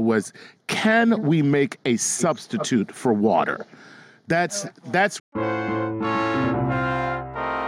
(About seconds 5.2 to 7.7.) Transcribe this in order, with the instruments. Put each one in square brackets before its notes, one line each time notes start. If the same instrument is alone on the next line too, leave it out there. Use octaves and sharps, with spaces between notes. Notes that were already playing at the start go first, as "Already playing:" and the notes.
[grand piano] A2 [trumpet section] C#4 F4 C5 F#5
[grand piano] A2
[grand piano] A2 [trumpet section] A3 C#4 F4 A4 C#5
[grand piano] A2
C3
A#2
C2 C3
[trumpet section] C4 F4 C5 F5
A3 C4 F4 A#4 D#5